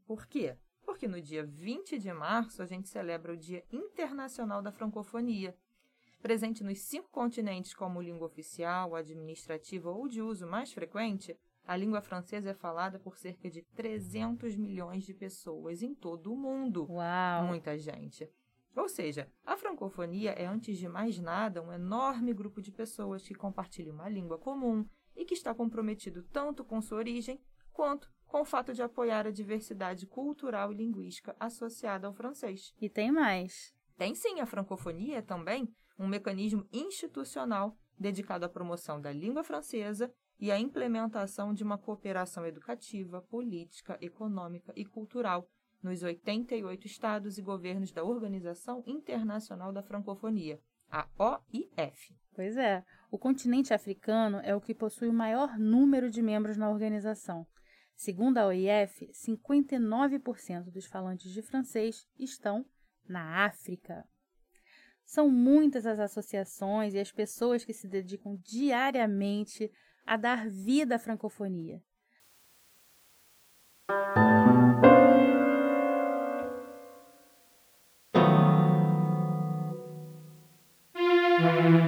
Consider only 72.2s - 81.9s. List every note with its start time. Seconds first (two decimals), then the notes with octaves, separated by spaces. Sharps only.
73.89 G3
74.16 A2 G3 B3 A5
74.45 B2
74.82 B3 C#4 D4 C5 F5
78.15 D#3 F3 F#3 A3 B3
80.94 F4
81.37 E3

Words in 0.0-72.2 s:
Por quê? Porque no dia 20 de março a gente celebra o Dia Internacional da Francofonia. Presente nos cinco continentes como língua oficial, administrativa ou de uso mais frequente, a língua francesa é falada por cerca de 300 milhões de pessoas em todo o mundo. Uau! Muita gente. Ou seja, a francofonia é, antes de mais nada, um enorme grupo de pessoas que compartilham uma língua comum e que está comprometido tanto com sua origem quanto com o fato de apoiar a diversidade cultural e linguística associada ao francês. E tem mais. Tem sim a francofonia também um mecanismo institucional dedicado à promoção da língua francesa e à implementação de uma cooperação educativa, política, econômica e cultural nos 88 estados e governos da Organização Internacional da Francofonia, a OIF. Pois é, o continente africano é o que possui o maior número de membros na organização. Segundo a OIF, 59% dos falantes de francês estão na África. São muitas as associações e as pessoas que se dedicam diariamente a dar vida à francofonia.